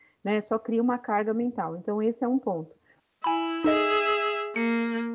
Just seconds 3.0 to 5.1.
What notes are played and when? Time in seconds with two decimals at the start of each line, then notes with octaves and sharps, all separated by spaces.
3.24 E4 G#5 B5
3.64 D#4 G#4 A4 D#5 E5
4.56 A#3 C#7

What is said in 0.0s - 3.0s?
né? só cria uma carga mental. Então, esse é um ponto.